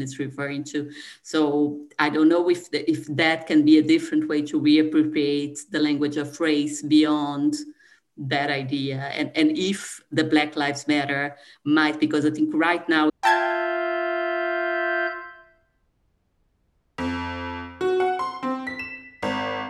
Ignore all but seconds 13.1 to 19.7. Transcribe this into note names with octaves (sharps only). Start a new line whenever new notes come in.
F4 E5 G5 A5 G6 G#6
F2
F#4
F#5
C6
C4
B6
E7
G#1